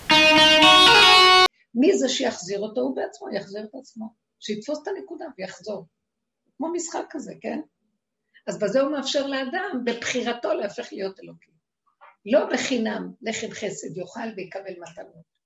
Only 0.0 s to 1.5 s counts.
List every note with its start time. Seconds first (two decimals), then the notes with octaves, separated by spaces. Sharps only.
0.11 D#4
0.38 D#4
0.63 F#4
0.86 A#4
0.94 G#4
1.02 F#4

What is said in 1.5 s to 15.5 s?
מי זה שיחזיר אותו? הוא בעצמו יחזיר את עצמו. שיתפוס את הנקודה ויחזור. כמו משחק כזה, כן? אז בזה הוא מאפשר לאדם, בבחירתו להפך להיות אלוקים. לא בחינם, לחם חסד יאכל ויקבל מתנות.